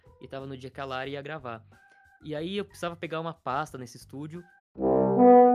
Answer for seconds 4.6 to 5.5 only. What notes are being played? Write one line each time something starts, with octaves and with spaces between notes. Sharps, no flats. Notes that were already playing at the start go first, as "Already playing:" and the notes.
C2
B3